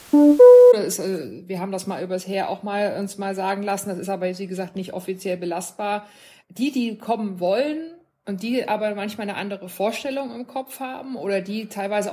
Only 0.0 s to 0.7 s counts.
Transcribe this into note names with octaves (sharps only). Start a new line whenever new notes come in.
D4
B4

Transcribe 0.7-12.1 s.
Das ist, äh, wir haben das mal übers Her auch mal uns mal sagen lassen. Das ist aber wie gesagt nicht offiziell belastbar. Die, die kommen wollen, und die aber manchmal eine andere Vorstellung im Kopf haben oder die teilweise